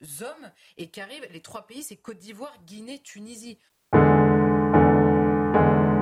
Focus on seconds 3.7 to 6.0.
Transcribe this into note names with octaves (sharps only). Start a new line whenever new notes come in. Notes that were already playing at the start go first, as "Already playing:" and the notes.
E2 D3 G#3
E2 D3 G#3
E2 D3 G#3